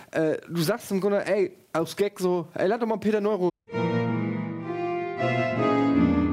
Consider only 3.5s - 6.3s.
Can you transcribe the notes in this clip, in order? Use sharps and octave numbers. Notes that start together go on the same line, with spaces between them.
A#2 E3 F3 A#4
E3 G#3
F4 G4
B2 A#3 F4 C5 E5
A#2 E3 C#4 D#4 G#4
E2 G#2 F3 A#3 D4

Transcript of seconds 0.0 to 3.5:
Äh, du sagst zum Gunnar, ey, aus Gag so, ey, lad doch mal Peter Neuro